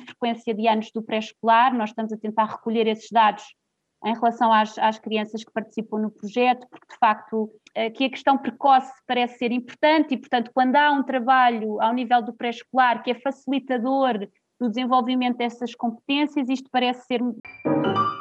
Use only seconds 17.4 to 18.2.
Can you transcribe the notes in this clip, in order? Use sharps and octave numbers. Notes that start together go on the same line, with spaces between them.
D7
D3 D#3 A#3 B3 C#4 D#4
A2 F#3 G4 B5 F6 F#7
D6 D#6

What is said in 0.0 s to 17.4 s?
frequência de anos do pré-escolar, nós estamos a tentar recolher esses dados em relação às, às, crianças que participam no projeto, porque de facto aqui a questão precoce parece ser importante e, portanto, quando há um trabalho ao nível do pré-escolar que é facilitador do desenvolvimento dessas competências, isto parece ser